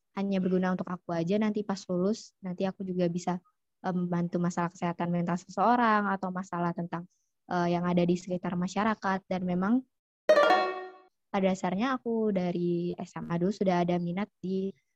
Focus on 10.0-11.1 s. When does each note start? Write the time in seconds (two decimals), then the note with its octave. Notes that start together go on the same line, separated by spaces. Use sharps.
10.29 D#5
10.36 D5
10.43 A#4
10.50 F#4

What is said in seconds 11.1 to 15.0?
pada dasarnya aku dari SMA dulu sudah ada minat di